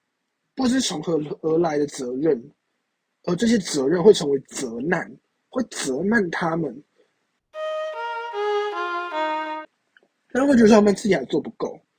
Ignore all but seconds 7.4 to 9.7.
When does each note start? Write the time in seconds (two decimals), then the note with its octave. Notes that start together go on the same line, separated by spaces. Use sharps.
7.56 D#5
7.96 A#4
8.35 G#4
8.75 F4
9.14 D#4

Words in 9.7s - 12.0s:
他们会觉得他们自己还做不够，